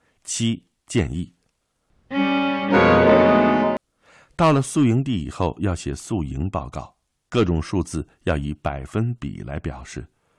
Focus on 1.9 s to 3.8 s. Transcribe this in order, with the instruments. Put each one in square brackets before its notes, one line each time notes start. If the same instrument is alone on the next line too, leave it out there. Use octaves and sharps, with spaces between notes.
[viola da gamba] G3 C#4
[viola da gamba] F2 C#5 [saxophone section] B2 G#3 [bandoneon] F3 A#4
[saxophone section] D3 F#3 B3 [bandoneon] G#3 D#4 [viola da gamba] A3